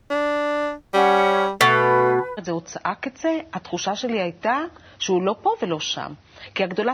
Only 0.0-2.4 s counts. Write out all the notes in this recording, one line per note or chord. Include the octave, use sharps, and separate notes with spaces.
D4
G3 C#4 F#5
B2 A3 B4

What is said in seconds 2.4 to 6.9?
את זה או צעק את זה, התחושה שלי הייתה שהוא לא פה ולא שם. כי הגדולה